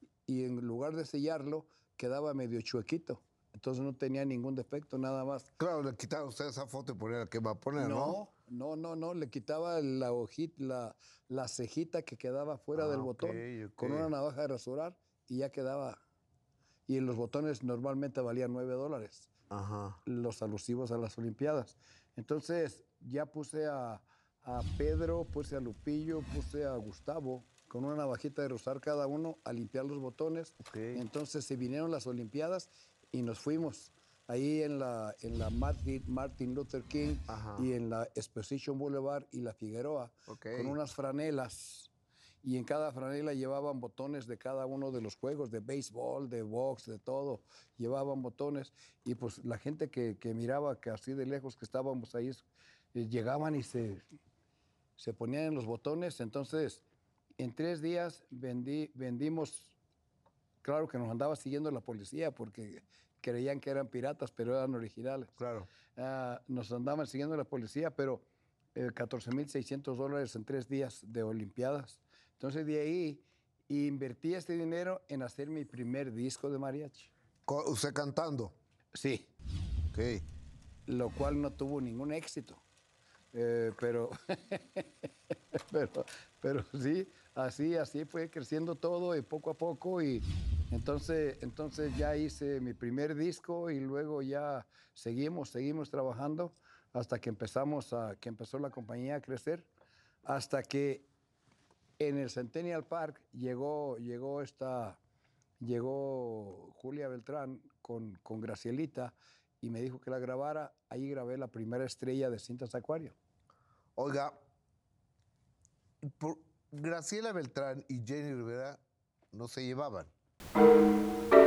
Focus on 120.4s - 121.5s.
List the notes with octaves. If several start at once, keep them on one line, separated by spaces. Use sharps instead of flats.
G#3 D#4 E4 A4 A#4 F#5
C#4 F#4 G4 A4 D5 E5